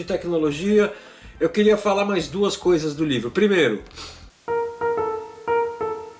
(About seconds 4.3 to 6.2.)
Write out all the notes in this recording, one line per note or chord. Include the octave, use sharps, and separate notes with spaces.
A#4
A#4
A4
A#4
A4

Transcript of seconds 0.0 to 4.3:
de tecnologia. Eu queria falar mais duas coisas do livro. Primeiro,